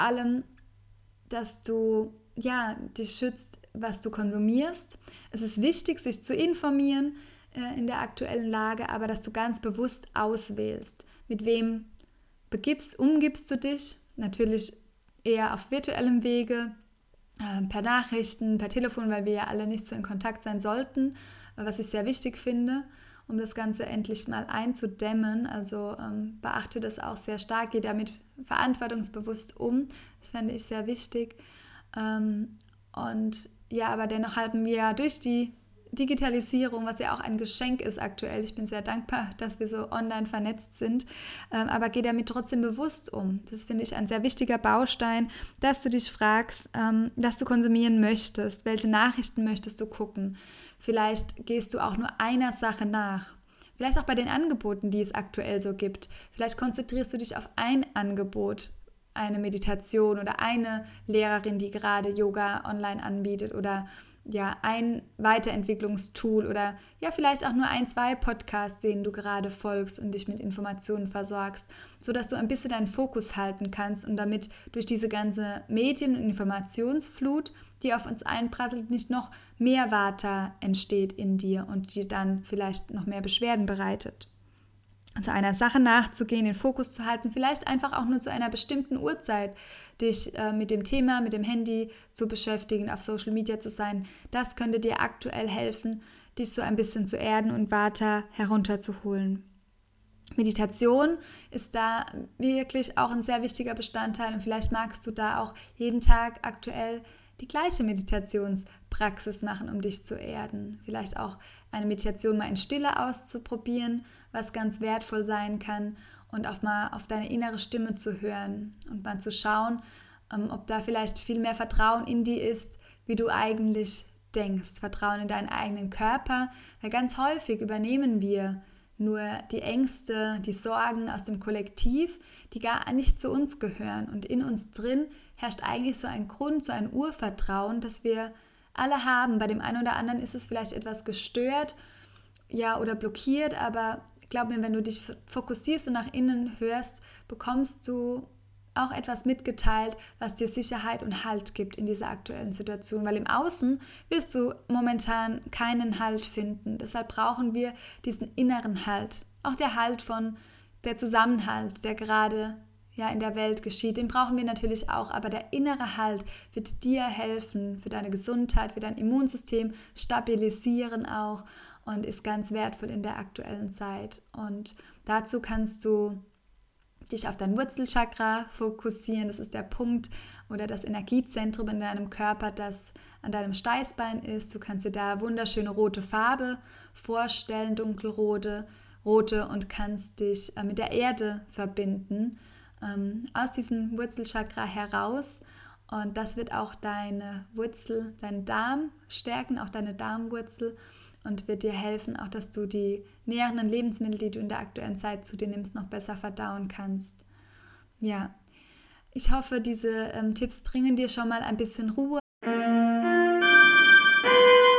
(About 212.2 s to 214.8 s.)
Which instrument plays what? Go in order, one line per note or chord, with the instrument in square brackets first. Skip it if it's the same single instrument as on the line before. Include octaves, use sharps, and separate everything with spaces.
[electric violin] A#3
F4
D6 G6
B4 C6